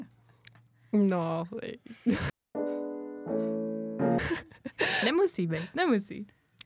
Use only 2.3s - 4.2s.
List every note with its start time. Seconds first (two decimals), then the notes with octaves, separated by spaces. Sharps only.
2.55 G#3 B3 D4
3.26 E3 A3 C#4
3.99 C#3 F3 A#3 C#4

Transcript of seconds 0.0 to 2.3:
No,